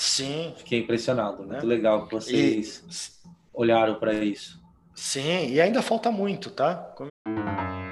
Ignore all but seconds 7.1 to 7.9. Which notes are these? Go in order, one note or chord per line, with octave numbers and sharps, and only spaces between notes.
A2
G#2
G2
F#2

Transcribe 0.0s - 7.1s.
Sim. Fiquei impressionado. Muito é. legal que vocês e... olharam para isso. Sim, e ainda falta muito, tá? Como